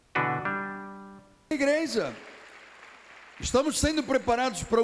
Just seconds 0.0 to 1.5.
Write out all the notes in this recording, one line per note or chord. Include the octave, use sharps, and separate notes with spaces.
B2 D3 E3 D4 F#4 B4
G3 D4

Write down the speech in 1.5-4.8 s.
a igreja. Estamos sendo preparados para